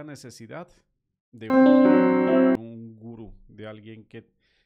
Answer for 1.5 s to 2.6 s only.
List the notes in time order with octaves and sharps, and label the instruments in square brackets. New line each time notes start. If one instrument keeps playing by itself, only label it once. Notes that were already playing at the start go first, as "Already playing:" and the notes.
Already playing: [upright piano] C4
[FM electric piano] D4
[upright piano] F#3
[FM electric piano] C4 [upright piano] E4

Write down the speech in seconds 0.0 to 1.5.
necesidad de